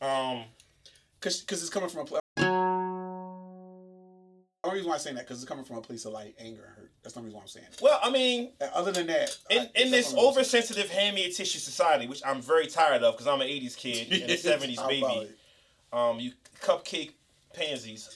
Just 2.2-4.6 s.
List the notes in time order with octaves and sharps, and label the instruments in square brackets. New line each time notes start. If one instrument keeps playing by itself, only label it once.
[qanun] F#3 C#5 G#5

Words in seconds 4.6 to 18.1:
The only reason why I'm saying that, cause it's coming from a place of like anger and hurt. That's the reason why I'm saying. It. well, I mean, Uh, Other than that, in, I- in this not what I'm saying. oversensitive hand-me tissue society, which I'm very tired of because I'm an '80s kid and a '70s How baby. Um, you cupcake pansies.